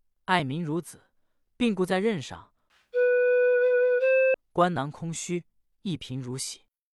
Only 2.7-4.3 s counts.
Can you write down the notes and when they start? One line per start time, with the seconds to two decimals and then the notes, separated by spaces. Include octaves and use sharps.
2.93 B4
4.00 C5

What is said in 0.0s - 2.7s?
爱民如子，病故在任上，